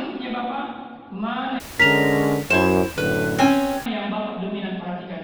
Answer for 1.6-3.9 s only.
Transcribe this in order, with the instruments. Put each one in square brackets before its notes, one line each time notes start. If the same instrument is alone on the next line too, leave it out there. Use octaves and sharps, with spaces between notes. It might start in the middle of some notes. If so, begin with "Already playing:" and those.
[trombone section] D3 G#3 C#4 [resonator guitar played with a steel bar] A#4 [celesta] B6 F7
[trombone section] F#2 [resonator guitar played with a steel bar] E4 C5 [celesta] E7
[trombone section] F#2 A2 D3 [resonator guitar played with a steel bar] B4
[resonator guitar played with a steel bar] C4 C#4 G#5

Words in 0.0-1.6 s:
hidupnya Bapak, mana